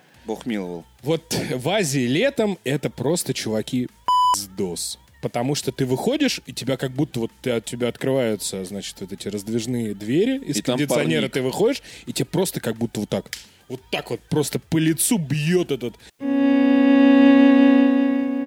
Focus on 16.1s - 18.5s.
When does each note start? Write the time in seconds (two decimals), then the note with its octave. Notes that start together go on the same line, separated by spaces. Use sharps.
16.25 B3 C#4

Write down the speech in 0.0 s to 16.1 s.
бог миловал. Вот в Азии летом это просто, чуваки, пиздос. Потому что ты выходишь, и тебя как будто вот от тебя открываются, значит, вот эти раздвижные двери из И кондиционера ты выходишь, и тебе просто как будто вот так, вот так вот просто по лицу бьет этот